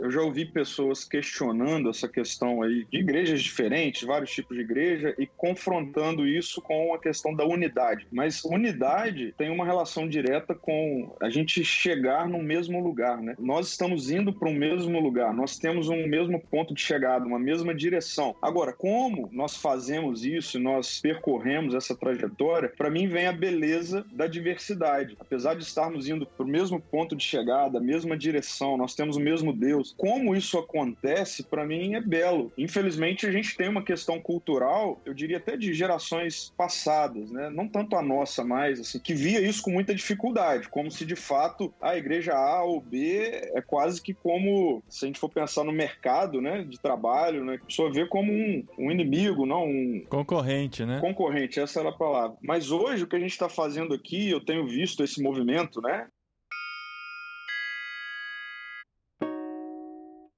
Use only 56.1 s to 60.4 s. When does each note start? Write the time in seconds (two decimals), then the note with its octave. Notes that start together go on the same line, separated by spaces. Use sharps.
56.51 D#6 F6 C#7 D#7
57.48 G#6 B6 C7 F#7
59.22 D#4 F#4 C#5